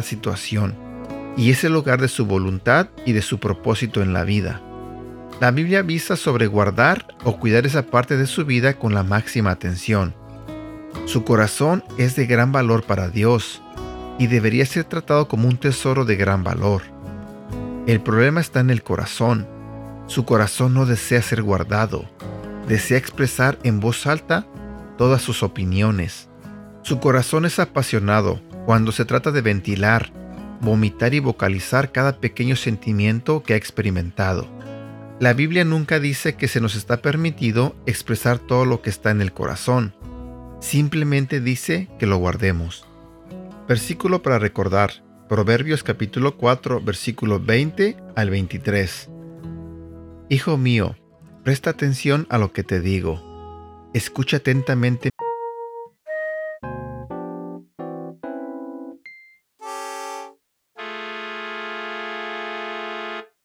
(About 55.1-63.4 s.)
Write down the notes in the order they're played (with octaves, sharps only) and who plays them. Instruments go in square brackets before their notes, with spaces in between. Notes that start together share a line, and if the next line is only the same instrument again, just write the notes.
[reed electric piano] A#4 A#5
[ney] D#5
[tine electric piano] D2 B2 C5 G#5
F3 B3 D4 G4
E3 C4 F#4 D5
C4 C#4 E4 B4
C7
[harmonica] C#4 G4 A4
[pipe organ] A3 F4 G#4